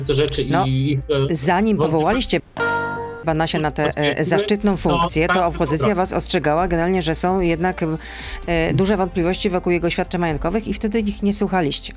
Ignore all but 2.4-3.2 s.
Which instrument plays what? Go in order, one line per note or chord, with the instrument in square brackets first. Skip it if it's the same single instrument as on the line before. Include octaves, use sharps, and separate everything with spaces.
[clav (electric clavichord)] G1 A#4